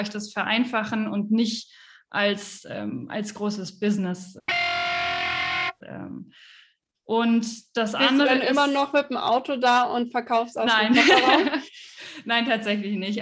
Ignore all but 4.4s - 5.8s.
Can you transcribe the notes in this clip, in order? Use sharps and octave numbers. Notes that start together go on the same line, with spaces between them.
F#4 F5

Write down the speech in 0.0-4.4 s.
euch das vereinfachen und nicht als, ähm, als großes Business.